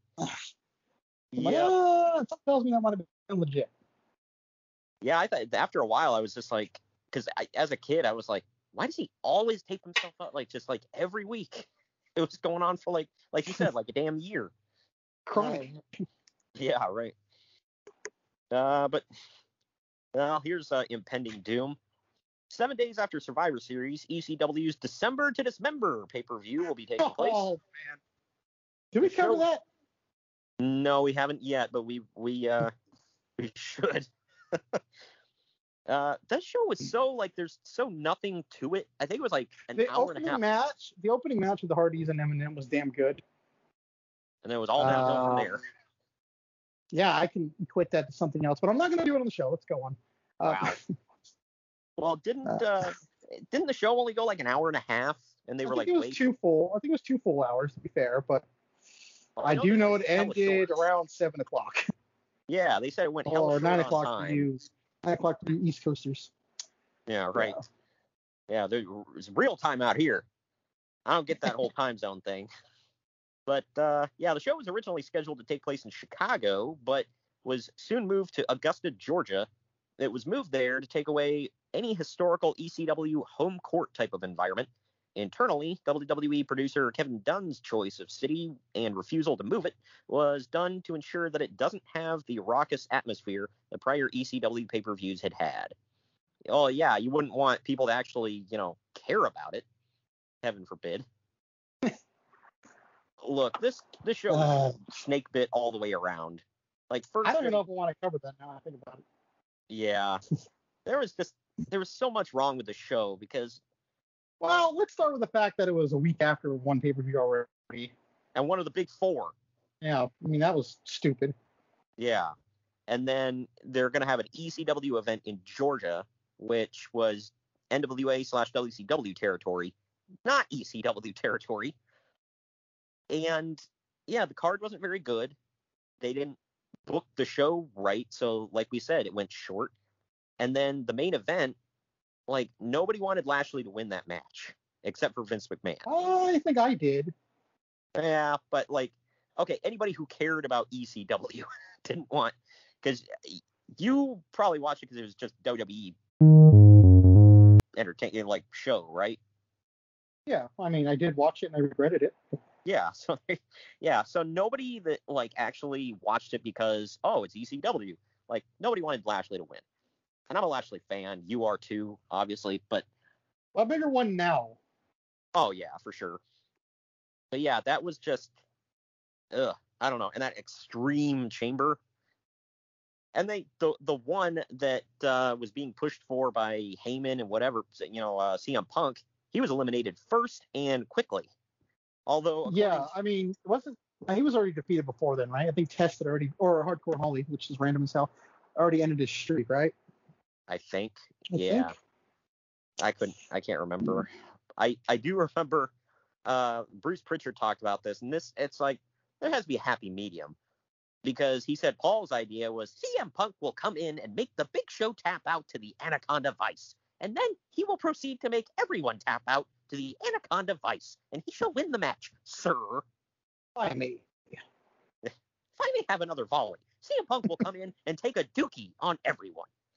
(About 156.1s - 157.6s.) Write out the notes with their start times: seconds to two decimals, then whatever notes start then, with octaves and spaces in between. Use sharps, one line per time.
156.21 D#3
156.52 G#2
156.83 F#2
157.03 F#2
157.15 G#2